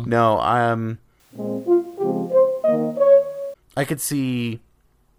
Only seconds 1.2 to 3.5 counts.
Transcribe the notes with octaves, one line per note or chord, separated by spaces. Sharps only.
A#2 G#3 C4
F4
C#3 F3 G#3 C4 G4
C5
D#3 A#3 D#5
C#5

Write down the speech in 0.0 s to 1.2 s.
No, um,